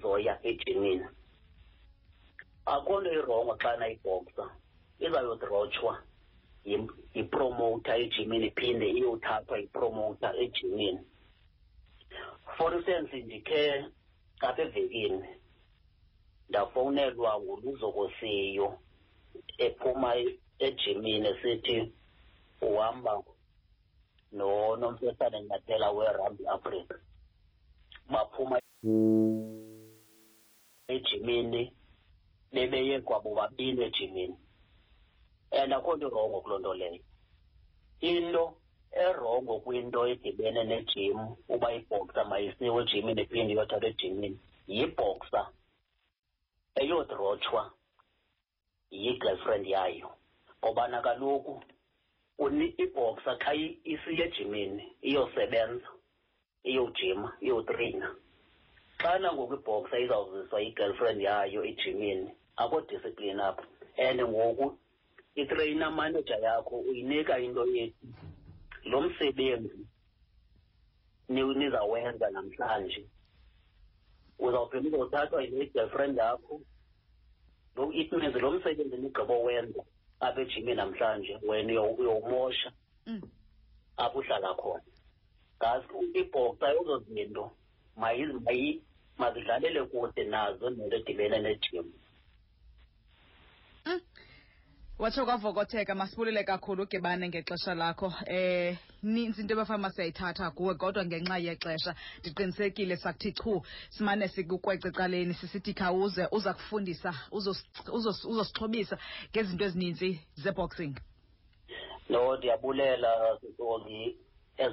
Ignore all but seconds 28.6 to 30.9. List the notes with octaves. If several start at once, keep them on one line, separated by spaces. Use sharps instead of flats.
A2